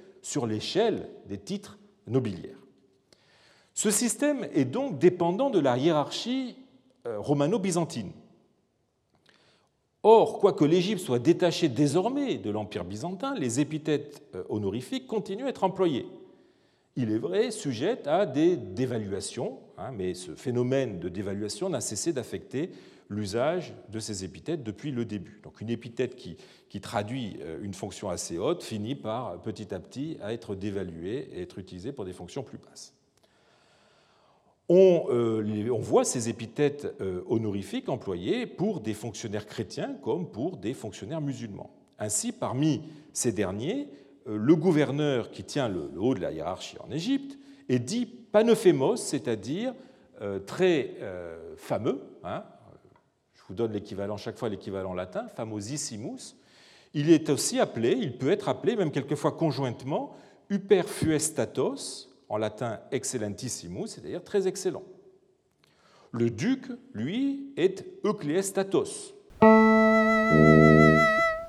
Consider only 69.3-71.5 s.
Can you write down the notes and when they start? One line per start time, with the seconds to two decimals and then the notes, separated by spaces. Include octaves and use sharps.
69.42 A3 E5
70.31 D#2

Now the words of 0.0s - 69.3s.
sur l'échelle des titres nobiliaires. Ce système est donc dépendant de la hiérarchie euh, romano-byzantine. Or, quoique l'Égypte soit détachée désormais de l'Empire byzantin, les épithètes honorifiques continuent à être employées il est vrai, sujette à des dévaluations, hein, mais ce phénomène de dévaluation n'a cessé d'affecter l'usage de ces épithètes depuis le début. Donc une épithète qui, traduit euh, une fonction assez haute finit par petit à petit être dévaluée et être utilisée pour des fonctions plus basses. On, euh, voit ces épithètes euh, honorifiques employées pour des fonctionnaires chrétiens comme pour des fonctionnaires musulmans. Ainsi, parmi ces derniers, le gouverneur qui tient le, haut de la hiérarchie en Égypte est dit panophémos, c'est-à-dire euh, très euh, fameux. Hein. je vous donne l'équivalent chaque fois l'équivalent latin, famosissimus. Il est aussi appelé, il peut être appelé même quelquefois conjointement, hyperfuestatos, en latin excellentissimus, c'est-à-dire très excellent. Le duc, lui, est eucléestatos,